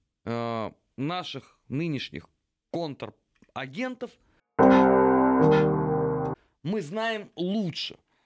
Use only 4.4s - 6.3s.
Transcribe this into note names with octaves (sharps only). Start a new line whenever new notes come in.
C2 C3 G3 C4
D#2 D#3 G3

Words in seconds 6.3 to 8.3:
мы знаем лучше.